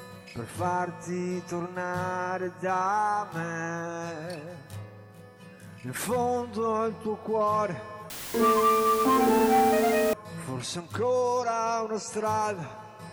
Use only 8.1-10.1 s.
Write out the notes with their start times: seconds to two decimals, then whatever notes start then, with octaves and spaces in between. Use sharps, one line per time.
8.34 A#3
8.39 A3 D6
8.56 C6
8.62 D6
8.84 D6
8.98 D6
9.05 C4 C6
9.15 A#3 G5
9.27 A3 A5
9.37 A#3
9.49 G5
9.71 D#5
9.82 F5
9.92 D#5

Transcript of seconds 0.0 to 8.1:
per farti tornare da me. In fondo al tuo cuore